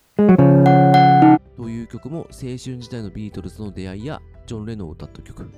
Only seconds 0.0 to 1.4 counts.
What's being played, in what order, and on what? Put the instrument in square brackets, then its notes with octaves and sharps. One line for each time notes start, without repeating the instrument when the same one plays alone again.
[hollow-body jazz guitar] G#3
F#3
[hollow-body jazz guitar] C#3 F3 [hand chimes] C#5
[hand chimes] F#5
F#5
D#4